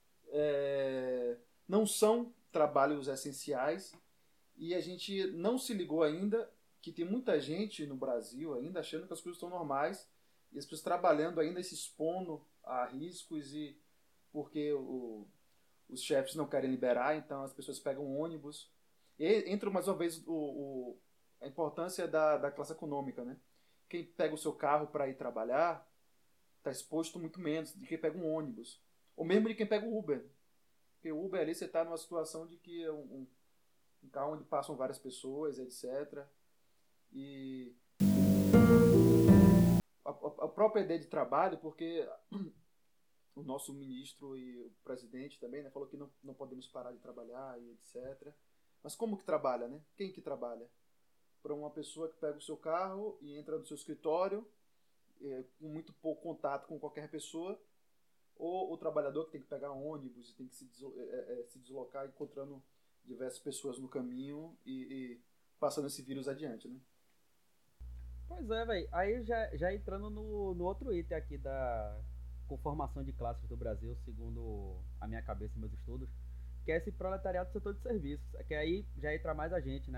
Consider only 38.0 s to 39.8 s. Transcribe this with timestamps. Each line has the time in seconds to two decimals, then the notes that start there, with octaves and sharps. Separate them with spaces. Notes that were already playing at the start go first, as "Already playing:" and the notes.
Already playing: G1
38.17 G2 F#3
38.53 A#1 A#3
38.91 A#2 A#3 E4 G4
39.28 A#1 G3